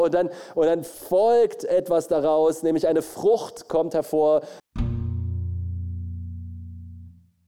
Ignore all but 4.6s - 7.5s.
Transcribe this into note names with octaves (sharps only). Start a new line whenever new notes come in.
F2 A#2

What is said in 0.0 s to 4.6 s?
Und dann, und dann folgt etwas daraus, nämlich eine Frucht kommt hervor,